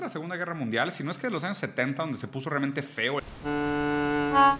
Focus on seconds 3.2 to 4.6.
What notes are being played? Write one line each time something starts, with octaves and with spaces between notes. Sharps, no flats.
D3
C#4